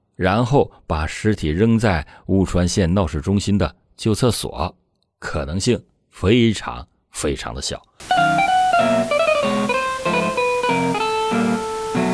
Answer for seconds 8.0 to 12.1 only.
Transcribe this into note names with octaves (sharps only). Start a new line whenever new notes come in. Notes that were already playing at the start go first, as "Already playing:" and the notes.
F#5
F#2 D#3 F5
G5
F#5
F5
B2 F#3 A#3 E5
D5
E5
D#5
D5
B2 G#3 C#5
B4
C5
G#2 F3 A3 C5
B4
C5
B4
B4
F2 C3 A#4
G#4
A4
A#2 G3 A#3
B2 F#3 A3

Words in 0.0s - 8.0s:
然后把尸体扔在乌川县闹市中心的旧厕所，可能性非常非常的小，